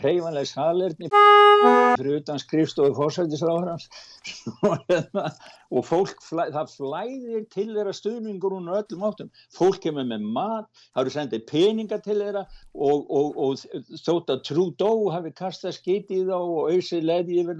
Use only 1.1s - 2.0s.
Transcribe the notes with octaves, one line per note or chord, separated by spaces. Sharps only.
G#4
B3